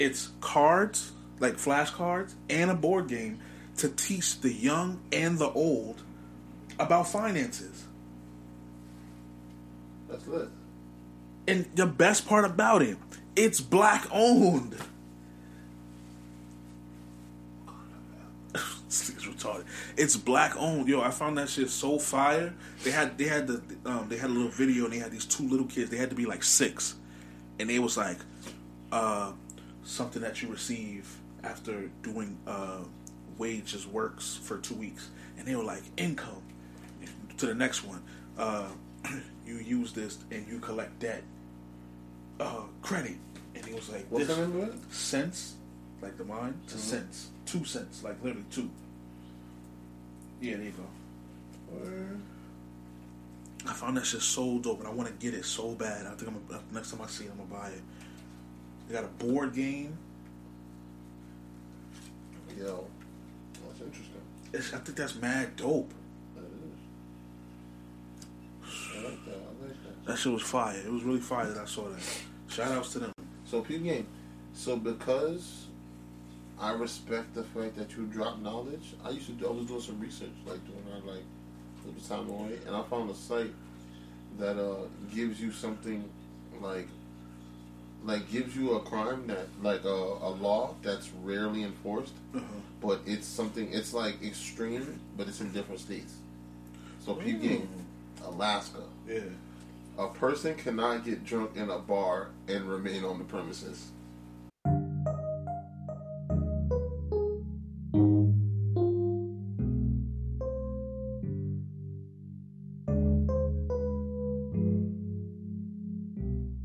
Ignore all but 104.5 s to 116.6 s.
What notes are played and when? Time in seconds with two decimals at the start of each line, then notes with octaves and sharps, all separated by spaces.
104.65 F2 D3 G3 F5
105.06 D#5
105.47 F5
105.89 D#5
106.30 D#2 D3 F3 G#3 D#5
106.71 B4
107.12 G#4
107.94 G#2 G3 D#4
108.76 F4
109.59 C2 B2 G#3
110.41 C5
111.23 G2 D3 G3
112.88 D#2 D3 G#3 D5
113.29 C5
113.70 B4
114.52 G2 F3 G#3
116.17 C2 B2 G3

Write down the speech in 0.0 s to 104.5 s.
It's cards, like flashcards, and a board game to teach the young and the old about finances. That's lit. And the best part about it, it's black owned. It's black owned, yo. I found that shit so fire. They had they had the um, they had a little video and they had these two little kids. They had to be like six, and they was like uh, something that you receive after doing uh, wages works for two weeks, and they were like income to the next one. Uh, you use this and you collect debt, uh, credit. And he was like, What's name of it? cents, like the mind, to Mhm. cents, two cents, like literally two. Yeah, there you go. Word. I found that shit so dope, and I want to get it so bad. I think I'm gonna, next time I see it, I'm gonna buy it. They got a board game. Yo, that's interesting. It's, I think that's mad dope. That is. I like that. That. Shit was fire. It was really fire that I saw that. Shout outs to them. So, P game. So, because I respect the fact that you drop knowledge, I used to do, I was doing some research, like doing that, like, a little time away, and I found a site that uh gives you something like, like gives you a crime that, like a, a law that's rarely enforced, Uh-huh. but it's something, it's like extreme, but it's in different states. So, P game, Alaska. Yeah. A person cannot get drunk in a bar and remain on the premises.